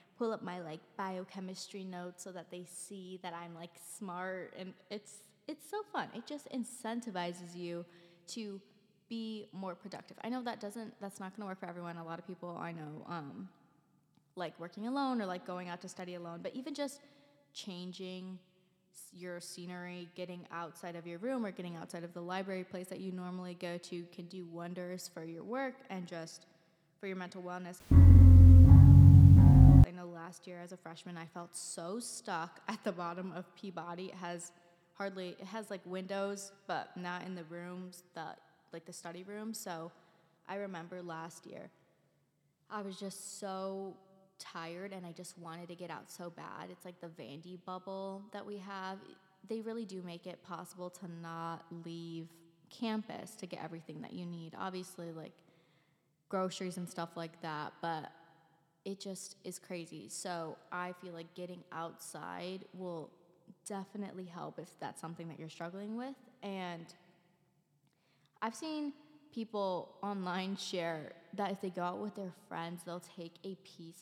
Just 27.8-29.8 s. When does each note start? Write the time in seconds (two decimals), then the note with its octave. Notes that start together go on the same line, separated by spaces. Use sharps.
27.91 F1 F2 C3 C#4
28.10 A#3
28.15 C4
28.40 C4
28.64 G#1 F#2 C#3 C#4
29.36 F#1 F2 C3 C4
29.68 C#4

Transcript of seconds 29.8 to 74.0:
I know last year as a freshman, I felt so stuck at the bottom of Peabody. It has hardly, it has like windows, but not in the rooms, that like the study room. So I remember last year, I was just so tired and I just wanted to get out so bad. It's like the Vandy bubble that we have. They really do make it possible to not leave campus to get everything that you need. Obviously, like groceries and stuff like that, but it just is crazy. So I feel like getting outside will definitely help if that's something that you're struggling with. And I've seen people online share that if they go out with their friends, they'll take a piece